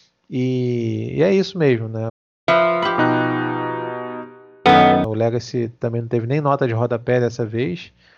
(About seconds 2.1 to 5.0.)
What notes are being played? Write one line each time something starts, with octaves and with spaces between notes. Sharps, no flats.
F3 B4 E5
G4 B5
B2 D#4 F#6
F#2 D#3 B3 A4 B4 F#5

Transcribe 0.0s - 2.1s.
E, e, é isso mesmo, né?